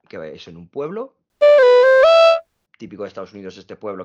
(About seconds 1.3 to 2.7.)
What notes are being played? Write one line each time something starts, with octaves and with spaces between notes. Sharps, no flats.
D5
C5
B4
C5
E5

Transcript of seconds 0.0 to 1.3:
que es en un pueblo